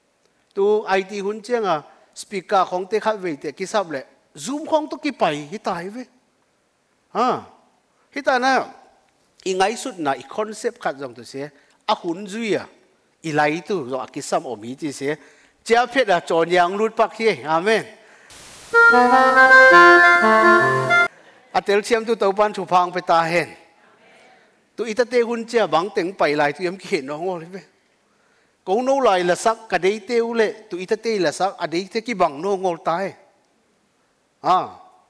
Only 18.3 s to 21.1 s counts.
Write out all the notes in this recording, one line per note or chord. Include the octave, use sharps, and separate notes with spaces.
A#4
B3
C4
C5
C5
F4
F5
A3
F4
C3
F5